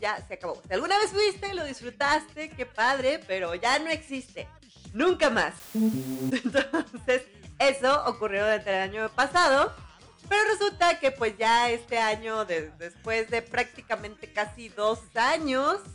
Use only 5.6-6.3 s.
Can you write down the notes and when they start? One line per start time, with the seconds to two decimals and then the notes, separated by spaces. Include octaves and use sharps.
5.74 A3
5.93 C3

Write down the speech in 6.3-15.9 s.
Entonces, eso ocurrió desde el año pasado. Pero resulta que pues ya este año, después de prácticamente casi dos años